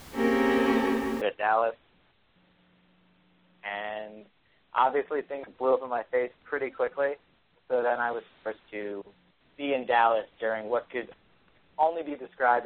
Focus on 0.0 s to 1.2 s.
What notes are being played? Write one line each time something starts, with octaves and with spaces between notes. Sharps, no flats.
A#3 C4 C#4 G4 G#4 A#4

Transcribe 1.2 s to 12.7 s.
to Dallas. And obviously things blew up in my face pretty quickly. So then I was forced to be in Dallas during what could only be described